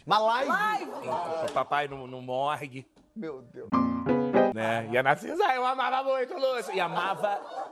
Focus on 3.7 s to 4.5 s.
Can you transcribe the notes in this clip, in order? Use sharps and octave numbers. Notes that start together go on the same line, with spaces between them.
F2 A#2 C6 D6
C#3 B3
G3 B3 G#4 C5 D#5 G5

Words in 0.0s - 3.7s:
Uma live. Live. O papai no, no morgue, Meu Deus.